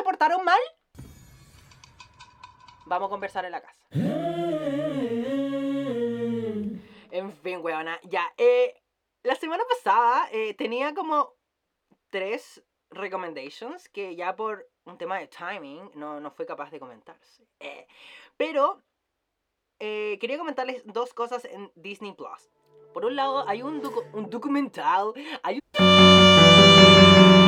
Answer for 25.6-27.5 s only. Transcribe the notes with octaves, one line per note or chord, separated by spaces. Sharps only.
F#2 D5
F#2
F#2
E3
G3
F#2
F#2
F#2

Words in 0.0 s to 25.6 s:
portaron mal, Vamos a conversar en la casa. En fin, weona. Ya, eh, la semana pasada eh, tenía como tres recommendations que ya por un tema de timing no, no fue capaz de comentarse. Eh, pero quería comentarles dos cosas en Disney Plus. Por un lado, hay un, un documental. Hay